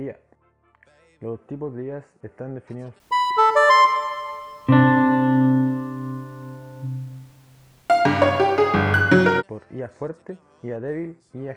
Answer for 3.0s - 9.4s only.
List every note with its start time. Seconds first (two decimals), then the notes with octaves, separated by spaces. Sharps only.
3.12 B5
3.37 A4
3.56 D5
3.69 C6
4.69 C3 D4
7.90 F5
8.05 G2
8.22 C#5
8.40 G4
8.58 G#4
8.74 G1
8.94 F#6
9.11 F#3
9.26 A#4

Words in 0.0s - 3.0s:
IA. Los tipos de IA están definidos